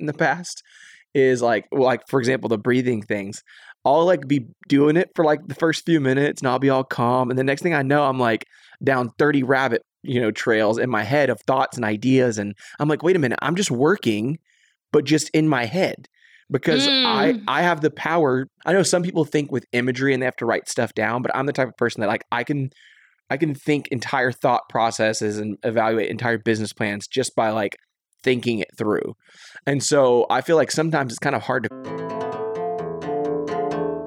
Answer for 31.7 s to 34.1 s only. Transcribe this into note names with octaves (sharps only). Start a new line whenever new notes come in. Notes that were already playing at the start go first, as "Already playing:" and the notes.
Already playing: C3 C4
A2 E3 E4
E3 E4
F3 A3
B2 B3
A2 A3
F3
E2
D3 F3
E2
D3 F3 G#3
E2 A3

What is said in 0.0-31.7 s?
in the past is like, like for example, the breathing things. I'll like be doing it for like the first few minutes and I'll be all calm. And the next thing I know, I'm like down 30 rabbit, you know, trails in my head of thoughts and ideas. And I'm like, wait a minute, I'm just working, but just in my head. because I Mm. I have the power. I know some people think with imagery and they have to write stuff down, but I'm the type of person that like I can I can think entire thought processes and evaluate entire business plans just by like thinking it through. And so I feel like sometimes it's kind of hard to